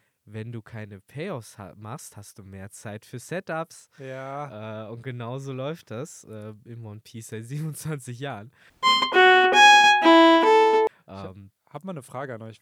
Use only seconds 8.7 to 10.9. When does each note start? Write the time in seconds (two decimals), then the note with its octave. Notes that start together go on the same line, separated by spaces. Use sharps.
8.84 C6
9.14 F#4
9.54 G#5
10.03 E4
10.45 A4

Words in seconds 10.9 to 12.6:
Ähm, habe mal eine Frage an euch.